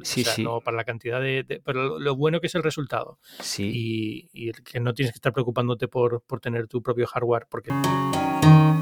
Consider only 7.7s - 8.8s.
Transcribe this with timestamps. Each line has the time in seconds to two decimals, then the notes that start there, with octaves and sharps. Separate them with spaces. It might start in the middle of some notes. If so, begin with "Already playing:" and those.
Already playing: C#3
7.84 F#3
8.13 D#3 C#4
8.42 D#3